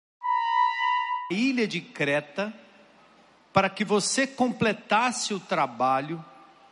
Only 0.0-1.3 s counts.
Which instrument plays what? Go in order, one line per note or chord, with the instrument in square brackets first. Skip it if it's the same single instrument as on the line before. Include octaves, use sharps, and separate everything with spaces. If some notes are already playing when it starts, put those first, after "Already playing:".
[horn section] A#5 B5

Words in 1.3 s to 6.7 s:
ilha de Creta para que você completasse o trabalho